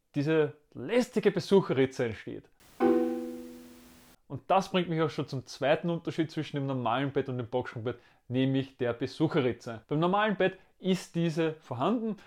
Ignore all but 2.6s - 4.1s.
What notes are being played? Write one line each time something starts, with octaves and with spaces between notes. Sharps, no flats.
B3 E4 F4 G4 B4 G5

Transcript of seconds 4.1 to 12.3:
Und das bringt mich auch schon zum zweiten Unterschied zwischen dem normalen Bett und dem Boxspringbett, nämlich der Besucherritze. Beim normalen Bett ist diese vorhanden.